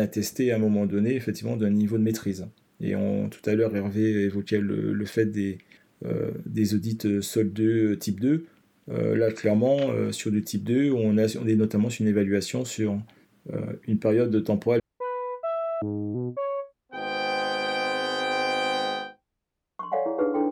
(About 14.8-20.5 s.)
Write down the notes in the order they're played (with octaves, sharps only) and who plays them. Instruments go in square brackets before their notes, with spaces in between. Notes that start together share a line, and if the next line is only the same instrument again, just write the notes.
[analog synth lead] B4
E5
G#2
B2
C#5
[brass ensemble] G#1 G#3 B3 C4 C5 G5
[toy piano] C6 C#6
A4 C#5 D5 F5 F#5 G#5
E4 G#4 C#5
D4 D#4 G4 G#4 B4
D4 E4 A4 G5 C6